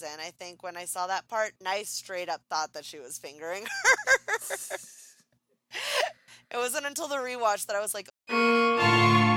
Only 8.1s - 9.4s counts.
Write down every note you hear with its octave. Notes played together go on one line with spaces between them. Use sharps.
A#3 C#6 D#7
A2 D3 F4 A5 C#6 F6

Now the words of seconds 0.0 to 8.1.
in, I think, when I saw that part, and I straight up thought that she was fingering her. it wasn't until the rewatch that I was like,